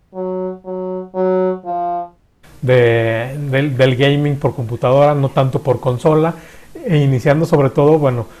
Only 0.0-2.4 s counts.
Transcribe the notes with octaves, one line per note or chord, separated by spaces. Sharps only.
F#3
F#3
F#3
F3